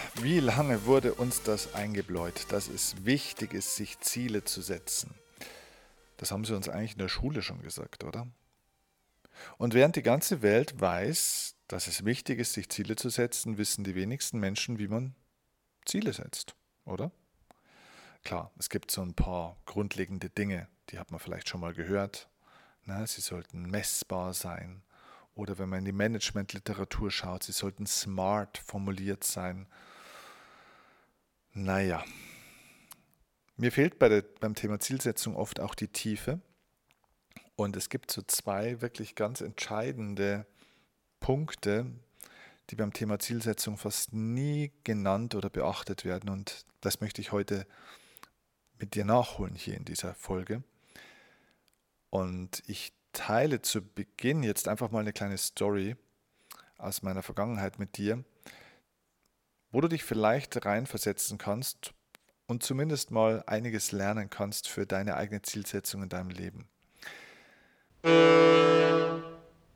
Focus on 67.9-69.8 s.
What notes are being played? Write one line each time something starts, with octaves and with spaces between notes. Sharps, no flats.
D3 E3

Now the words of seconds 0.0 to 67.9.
wie lange wurde uns das eingebläut, dass es wichtig ist, sich Ziele zu setzen? Das haben sie uns eigentlich in der Schule schon gesagt, oder? Und während die ganze Welt weiß, dass es wichtig ist, sich Ziele zu setzen, wissen die wenigsten Menschen, wie man Ziele setzt, oder? Klar, es gibt so ein paar grundlegende Dinge, die hat man vielleicht schon mal gehört. Na, sie sollten messbar sein. Oder wenn man in die Managementliteratur schaut, sie sollten smart formuliert sein. Naja, mir fehlt bei der, beim Thema Zielsetzung oft auch die Tiefe. Und es gibt so zwei wirklich ganz entscheidende Punkte, die beim Thema Zielsetzung fast nie genannt oder beachtet werden. Und das möchte ich heute mit dir nachholen hier in dieser Folge. Und ich teile zu Beginn jetzt einfach mal eine kleine Story aus meiner Vergangenheit mit dir, wo du dich vielleicht reinversetzen kannst und zumindest mal einiges lernen kannst für deine eigene Zielsetzung in deinem Leben.